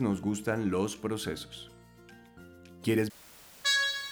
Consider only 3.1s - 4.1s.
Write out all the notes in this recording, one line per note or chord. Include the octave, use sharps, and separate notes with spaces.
C#5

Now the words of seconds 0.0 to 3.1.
nos gustan los procesos. Quieres